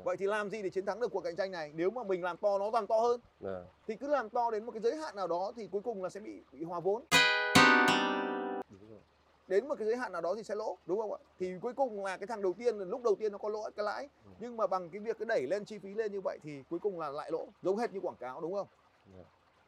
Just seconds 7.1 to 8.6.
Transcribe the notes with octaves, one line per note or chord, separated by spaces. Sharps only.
G#4 B4 D#5 G5
B3 C4 D4 D#4 F#4 G4
G3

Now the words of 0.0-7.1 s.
vậy thì làm gì để chiến thắng được cuộc cạnh tranh này? Nếu mà mình làm to nó càng to hơn. Vâng thì cứ làm to đến một cái giới hạn nào đó thì cuối cùng là sẽ bị, bị hòa vốn.